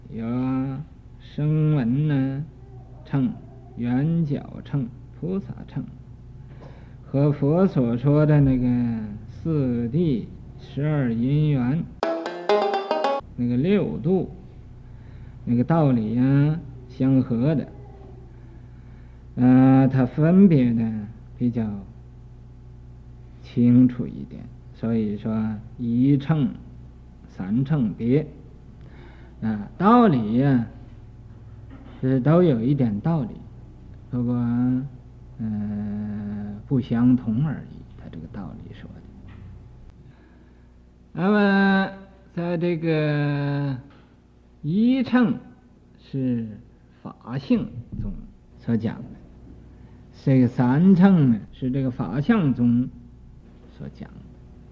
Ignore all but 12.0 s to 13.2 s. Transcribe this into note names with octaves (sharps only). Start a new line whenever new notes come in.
E3
F3
G#3
G4
G4
D#4
C#4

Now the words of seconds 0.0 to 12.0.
有声闻呢乘、缘觉乘、菩萨乘，和佛所说的那个四谛、十二因缘